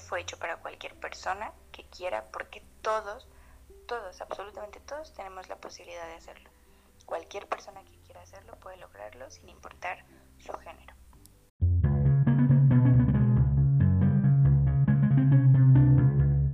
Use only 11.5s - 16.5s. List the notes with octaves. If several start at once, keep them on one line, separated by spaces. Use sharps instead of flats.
F2
C#2
C#3
C#3 A#3
B3
C#3 A#3
B2 B3
C#4
C#2
B3
G3
B2 G#3
C#2
C#3
F#2
C#3 G3
C#3
C#2
C#3
C#3 G#3
G#3
C#3
C4
C3 C#4
C3
C#2 D4
C#2
C#2